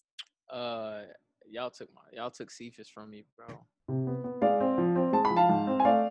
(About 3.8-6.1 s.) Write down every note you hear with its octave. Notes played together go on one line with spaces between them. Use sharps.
C3
B3
B3
G#3 D5 F5
C4
F3
C4
G#3 A5
B5
F3
F5 A5
G#2
C4
G#5
A3 D5 F5